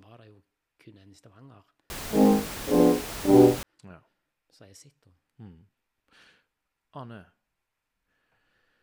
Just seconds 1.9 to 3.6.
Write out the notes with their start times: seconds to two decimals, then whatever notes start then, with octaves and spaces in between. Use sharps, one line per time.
2.11 D#3 G#3 C4
2.68 F3 B3 D4 G#4 C5
3.24 B2 G3 D4